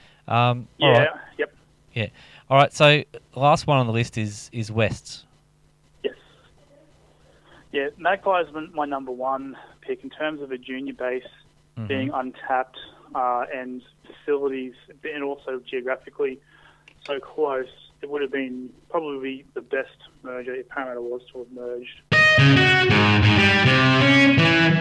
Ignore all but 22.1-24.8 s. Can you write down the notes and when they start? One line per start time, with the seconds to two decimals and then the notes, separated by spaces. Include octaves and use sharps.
22.13 D#5
22.39 C#3
22.57 F#4
22.90 G#2
23.22 G#2
23.37 G3
23.66 C3
24.00 C#4
24.38 E3